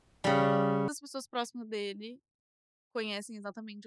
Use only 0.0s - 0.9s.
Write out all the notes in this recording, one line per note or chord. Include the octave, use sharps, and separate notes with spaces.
C#3 G3